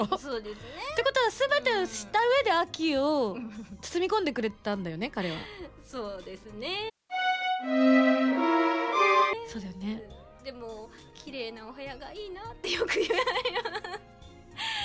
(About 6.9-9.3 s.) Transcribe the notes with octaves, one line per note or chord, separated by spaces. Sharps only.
F#5
C4 D#5 E5
E4 F4 A#4 C#5
G4 G#4 D5 C6 D6 D#6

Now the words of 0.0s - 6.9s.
ってそうですね。ことは全てを知った上でアッキーを包み込んでくれたんだよね彼は。そうですね。